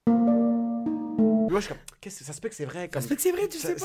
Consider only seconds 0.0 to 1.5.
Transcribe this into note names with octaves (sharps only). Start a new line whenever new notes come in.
A#3
D5
D#4
A3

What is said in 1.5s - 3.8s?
Là, je suis comme qu'est-ce que ça se peut que c'est vrai comme se peut que c'est vrai, tu ça- sais pas.